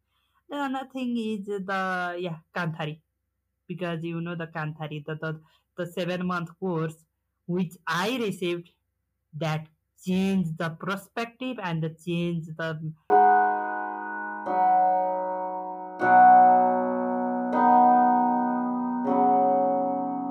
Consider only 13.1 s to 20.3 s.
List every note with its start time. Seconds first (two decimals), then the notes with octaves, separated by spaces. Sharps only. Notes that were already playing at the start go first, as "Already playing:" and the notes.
Already playing: G#3 D#4 F#4 B4
14.46 F#3 D#4 B4
15.99 B2 F#3 D#4 F#4
17.52 D#3 B3 D#4
19.04 C#3 F#3 B3